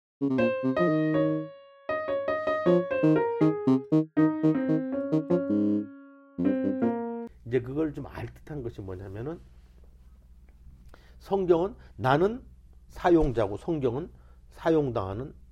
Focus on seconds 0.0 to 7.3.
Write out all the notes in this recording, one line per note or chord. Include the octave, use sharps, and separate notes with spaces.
C#3
C3
A#2 C5
C3
F3 D#5
D#3
C#5
D#5
C#5
D#5
D#5
F3 C#5
C5
D#3
A#4
D#3 G#4
C3
D#3
D#3 D#4
D#3
C4
D#3
C#4
D#3
F3 C#4
G#2
F2
G2 C4
G2
A#2 A#3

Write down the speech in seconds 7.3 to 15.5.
이제 그걸 좀 알 듯한 것이 뭐냐면은 성경은 나는 사용자고 성경은 사용당하는